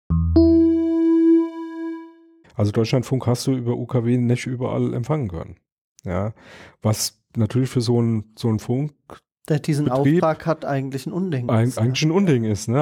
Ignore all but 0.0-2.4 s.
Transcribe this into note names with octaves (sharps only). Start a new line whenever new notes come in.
E2
E4